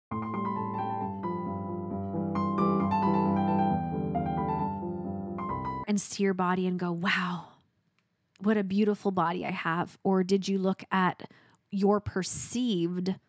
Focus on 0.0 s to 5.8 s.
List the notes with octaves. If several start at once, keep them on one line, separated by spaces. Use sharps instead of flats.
A2 C6
C6
G3 C6
B5
A2 A5
A5
G3 G5
A5
G2 A5
F3 B5
G2
F3
G2
E3 G3
G2 C6
E3 G3 D6
G2 C6
A5
E3 G3 B5
A5
G2
G5
E3 G3 A5
G5
E2
D3 G3
E2 F5
G5
D3 G3 B5
A5
G2 A5
F3
G2
F3
C6
C2 B5
B5